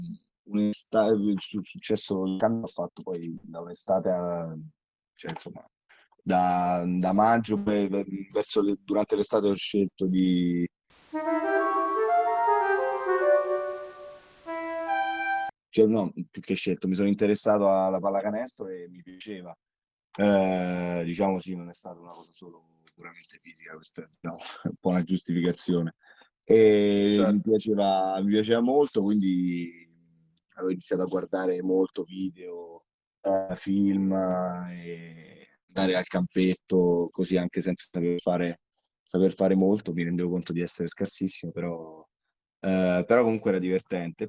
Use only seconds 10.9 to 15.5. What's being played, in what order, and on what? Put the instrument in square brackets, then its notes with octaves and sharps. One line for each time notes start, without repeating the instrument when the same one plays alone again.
[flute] D#4
E4
G4
C#6
A4
F5
A#5
G#4
G4
C5
F#4
D5
[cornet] E4
G5